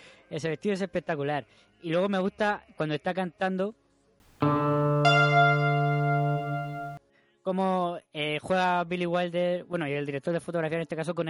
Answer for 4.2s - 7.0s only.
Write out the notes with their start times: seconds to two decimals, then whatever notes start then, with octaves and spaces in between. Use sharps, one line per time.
4.42 D3
5.05 F5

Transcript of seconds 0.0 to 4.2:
Ese vestido es espectacular. Y luego me gusta cuando está cantando